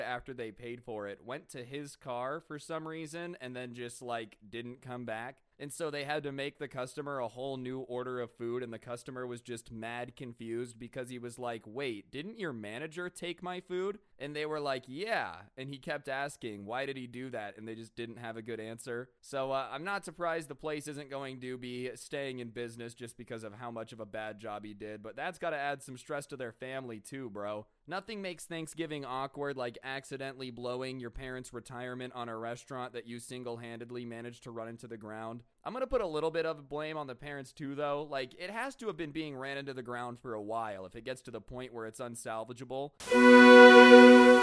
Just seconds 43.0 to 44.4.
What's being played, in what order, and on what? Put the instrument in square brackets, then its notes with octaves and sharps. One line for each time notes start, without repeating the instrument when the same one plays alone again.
[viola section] B3 F#4 B4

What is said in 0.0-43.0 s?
after they paid for it, went to his car for some reason, and then just like didn't come back. And so they had to make the customer a whole new order of food, and the customer was just mad confused because he was like, Wait, didn't your manager take my food? And they were like, Yeah. And he kept asking, Why did he do that? And they just didn't have a good answer. So uh, I'm not surprised the place isn't going to be staying in business just because of how much of a bad job he did. But that's got to add some stress to their family, too, bro. Nothing makes Thanksgiving awkward like accidentally blowing your parents' retirement on a restaurant that you single handedly managed to run into the ground. I'm to put a little bit of blame on the parents too, though. Like, it has to have been being ran into the ground for a while if it gets to the point where it's unsalvageable.